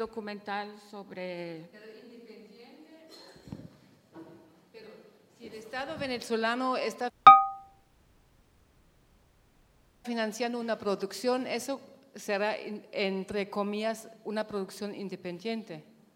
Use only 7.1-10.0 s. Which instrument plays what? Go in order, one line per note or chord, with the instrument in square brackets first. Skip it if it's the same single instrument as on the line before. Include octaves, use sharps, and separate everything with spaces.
[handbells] G5 D#6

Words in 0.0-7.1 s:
documental sobre... Si el Estado venezolano está